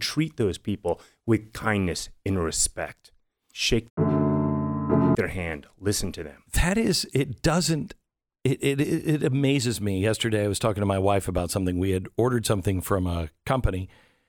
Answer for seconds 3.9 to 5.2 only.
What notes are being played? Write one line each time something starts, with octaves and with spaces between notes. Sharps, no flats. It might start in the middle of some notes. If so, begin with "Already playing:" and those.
F#2 D3 F#3 A3
F#2 C#3 F3 A3 D4